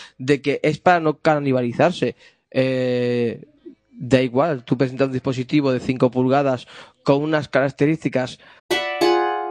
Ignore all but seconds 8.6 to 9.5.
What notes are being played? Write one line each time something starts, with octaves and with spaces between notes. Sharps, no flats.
D5 E5 F#5 B5
F4 G#4 F#5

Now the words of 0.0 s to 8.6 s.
de que es para no canibalizarse. Eh, da igual, tú presentas un dispositivo de 5 pulgadas con unas características